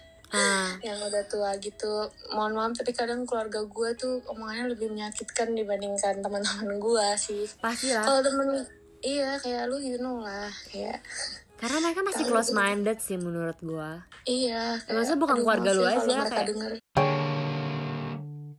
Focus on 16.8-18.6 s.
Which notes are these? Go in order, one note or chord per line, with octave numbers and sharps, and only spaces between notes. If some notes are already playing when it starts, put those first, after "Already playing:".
D3 G3 A#3 G#4 C#5 G5 C#6